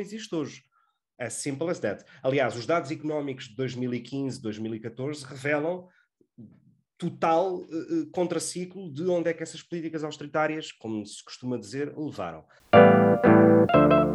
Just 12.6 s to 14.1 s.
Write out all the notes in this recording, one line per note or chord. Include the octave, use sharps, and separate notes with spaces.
A2 E3 G3 B3 D5 F5
A2 E3 G3 B3
F5
D2 D3 F3 C5 E5
C5 E5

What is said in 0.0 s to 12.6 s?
existe hoje. As simple as that. Aliás, os dados económicos de 2015, 2014 revelam total uh, contraciclo de onde é que essas políticas austeritárias, como se costuma dizer, levaram.